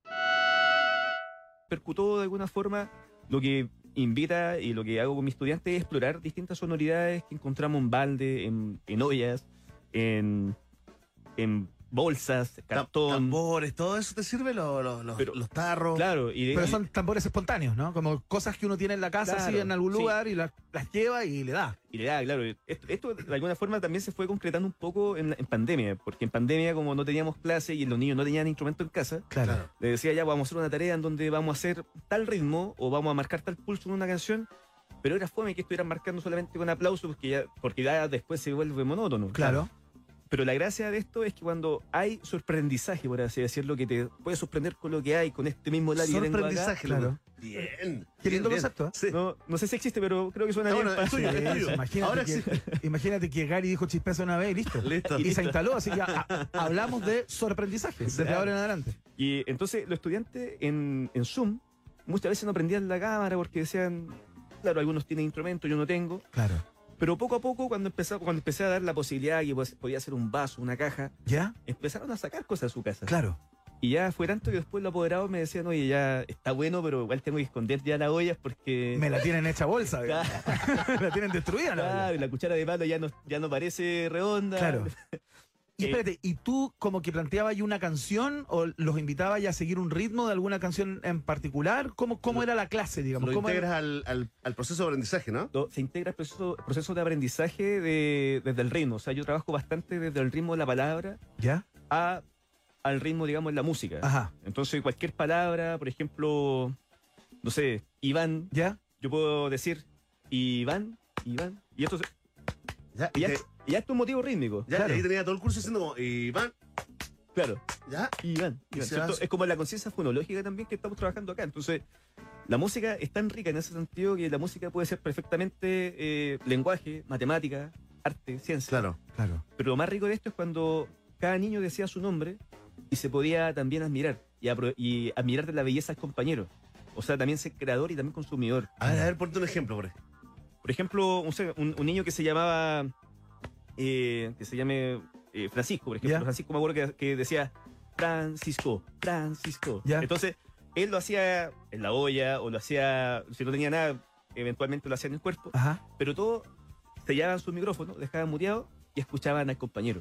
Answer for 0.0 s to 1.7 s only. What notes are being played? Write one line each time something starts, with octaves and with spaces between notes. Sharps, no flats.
E5 F#5